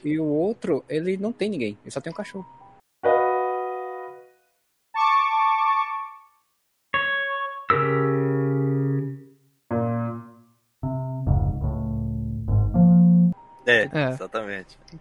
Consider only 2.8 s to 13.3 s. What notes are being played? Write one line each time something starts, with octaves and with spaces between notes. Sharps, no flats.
F#4 B4 D#5 F5
A5 C#6 D6
C#5
C#3 G4 A#4 E6
A#2
C3
F1 C#2 G#2
C#2 A2
G#1 G#2
F3 A#3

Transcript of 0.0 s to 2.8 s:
I- e o outro, ele não tem ninguém, ele só tem um cachorro.